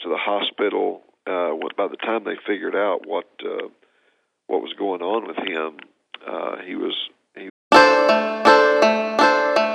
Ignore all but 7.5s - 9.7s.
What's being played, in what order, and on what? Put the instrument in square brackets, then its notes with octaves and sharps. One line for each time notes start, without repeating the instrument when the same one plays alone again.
[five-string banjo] D4 A4 C5
A3
D4 A4 C5
A3
D4 A4 C5
A3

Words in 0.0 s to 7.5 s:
to the hospital. Uh, by the time they figured out what uh, what was going on with him, uh, he was he